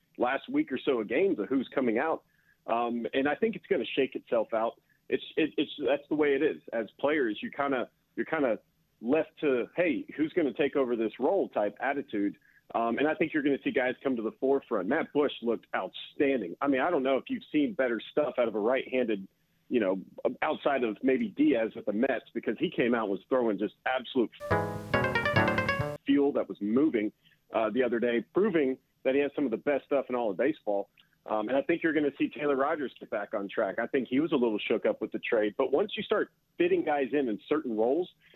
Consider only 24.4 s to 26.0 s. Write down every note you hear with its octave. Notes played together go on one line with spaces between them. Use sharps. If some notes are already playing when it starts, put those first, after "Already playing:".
Already playing: D5
G#2 E3 G#3
B2 G#3 C#4 C#5
C5
A#4
D5
A2 F#3 A3 D4 C#5
C5
C5
C#5
D3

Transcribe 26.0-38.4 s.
fuel that was moving uh, the other day, proving that he has some of the best stuff in all of baseball. Um, and I think you're going to see Taylor Rogers get back on track. I think he was a little shook up with the trade, but once you start fitting guys in in certain roles,